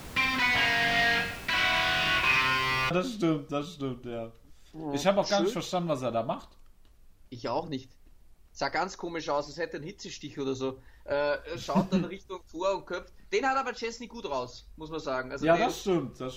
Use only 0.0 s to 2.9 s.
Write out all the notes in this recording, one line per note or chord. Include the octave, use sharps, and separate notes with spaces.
C4
B4 F#5
F#2 A#3
E4 F#4
C3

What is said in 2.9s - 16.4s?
das stimmt, das stimmt, ja. Ich habe auch gar Schön. nicht verstanden, was er da macht. Ich auch nicht. Sah ganz komisch aus, als hätte ein Hitzestich oder so. Äh, schaut dann Richtung Tor und köpft. Den hat aber Chesney gut raus, muss man sagen. Also ja, den, das stimmt, das